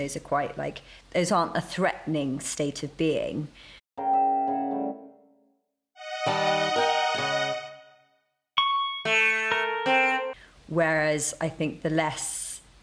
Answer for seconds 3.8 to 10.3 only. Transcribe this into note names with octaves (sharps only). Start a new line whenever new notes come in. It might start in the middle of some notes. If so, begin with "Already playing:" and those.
C#3 A#4 G5
E5
C#3 F#5
G3 A3
D#5 F#5
D#3 G3 A5
A#4 G5
C#3 G#3
C#6
A3
A#4
C4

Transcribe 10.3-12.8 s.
whereas i think the less